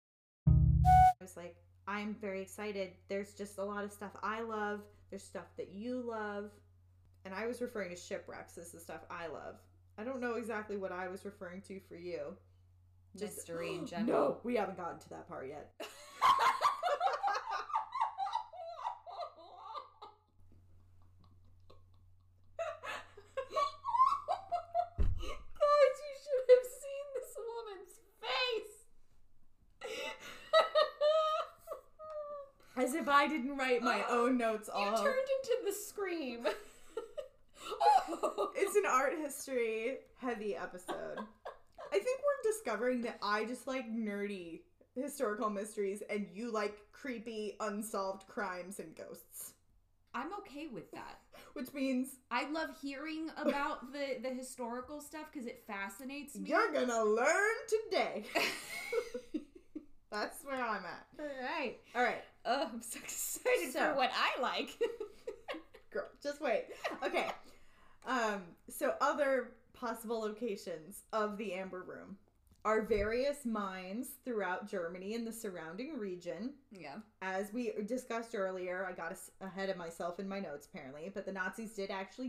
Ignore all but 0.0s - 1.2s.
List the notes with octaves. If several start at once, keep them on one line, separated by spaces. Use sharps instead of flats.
D#1 B1 D#3
F#5